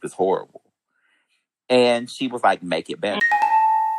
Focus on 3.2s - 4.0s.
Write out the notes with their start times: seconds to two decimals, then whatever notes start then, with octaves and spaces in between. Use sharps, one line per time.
3.21 A#6
3.32 G#5
3.42 A5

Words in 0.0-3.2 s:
is horrible. And she was like, make it better.